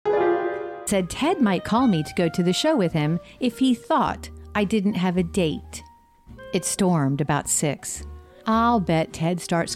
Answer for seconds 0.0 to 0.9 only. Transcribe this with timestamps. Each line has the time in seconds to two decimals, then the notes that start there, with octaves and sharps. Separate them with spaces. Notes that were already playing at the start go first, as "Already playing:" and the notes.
0.05 G#4
0.09 B4
0.13 D5
0.17 F4
0.21 G4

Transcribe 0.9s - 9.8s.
said Ted might call me to go to the show with him if he thought I didn't have a date. It stormed about six. I'll bet Ted starts